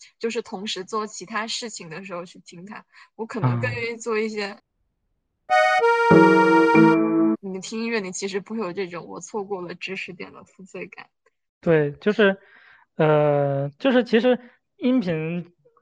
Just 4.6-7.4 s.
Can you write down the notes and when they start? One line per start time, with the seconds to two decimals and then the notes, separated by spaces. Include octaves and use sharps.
5.50 D#5 F#5
5.81 A#4
6.10 E3 F#3 G#4
6.74 E3 A3 D7